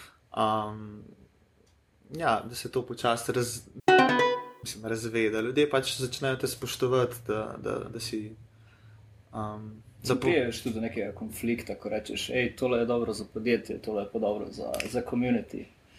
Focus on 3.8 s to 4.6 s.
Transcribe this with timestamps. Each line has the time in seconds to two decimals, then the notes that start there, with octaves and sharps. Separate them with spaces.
3.88 F#4
3.98 C4
4.09 B3
4.19 B4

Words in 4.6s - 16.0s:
razve, da ljudje pač začnejo te spoštovati, da, da, da si um, Zapriješ tudi do nekega konflikta, ko rečeš, da tole je dobro za podjetje, tole je pa dobro za, za community.